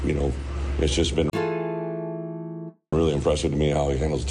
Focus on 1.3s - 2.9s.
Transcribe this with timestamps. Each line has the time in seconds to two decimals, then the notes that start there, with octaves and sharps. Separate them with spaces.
1.33 E3 A3 F4 G#4 A4